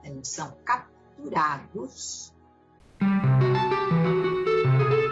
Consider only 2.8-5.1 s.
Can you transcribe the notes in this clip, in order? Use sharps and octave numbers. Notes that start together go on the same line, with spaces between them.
G3
C3
F#4
A5
G4
E3
F#4
F#4
A4
C3
G#4
A4